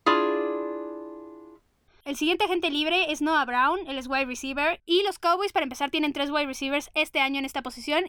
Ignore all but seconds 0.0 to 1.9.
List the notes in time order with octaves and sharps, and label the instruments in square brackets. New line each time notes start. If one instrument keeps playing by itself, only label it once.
[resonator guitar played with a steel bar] D4 E4 F4 G#4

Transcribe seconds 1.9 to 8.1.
El siguiente agente libre es Noah Brown, él es wide receiver. Y los Cowboys, para empezar, tienen tres wide receivers este año en esta posición.